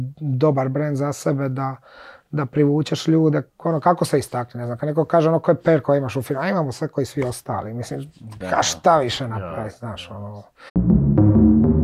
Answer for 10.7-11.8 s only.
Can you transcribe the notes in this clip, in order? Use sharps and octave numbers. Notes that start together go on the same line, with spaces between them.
A#1
C#2
G#2
D2
D#2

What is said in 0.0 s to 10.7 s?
dobar brand za sebe da da privučeš ljude, ono, kako se istakne, ne znam, kad neko kaže ono koje per koji imaš u firmi, a imamo sve koji svi ostali, mislim, ka šta više napraviti, znaš, ono.